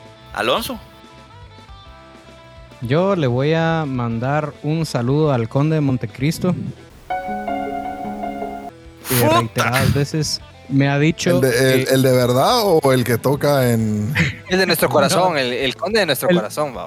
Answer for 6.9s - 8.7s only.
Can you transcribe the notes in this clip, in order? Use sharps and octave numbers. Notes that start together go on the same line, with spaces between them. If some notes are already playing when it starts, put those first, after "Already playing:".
C#5 F#5
G#3
C#4 F5
G#4
C#5 F#5
G#3 F#5
C#4 F5
G#4 F5